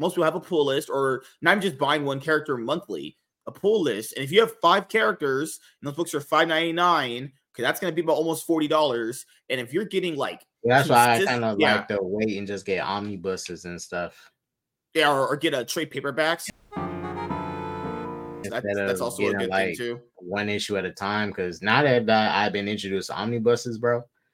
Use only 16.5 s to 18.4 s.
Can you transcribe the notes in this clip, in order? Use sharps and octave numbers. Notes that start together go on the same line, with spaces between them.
G#4
F#2 D3 F3 G4
F#4 G#4
G#4 A#4
F#2 D3 F3 A4 B4
D3 F3 A#3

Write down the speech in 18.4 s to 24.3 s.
That's, that's, also a good like thing too. One issue at a time, because now that uh, I've been introduced to omnibuses, bro,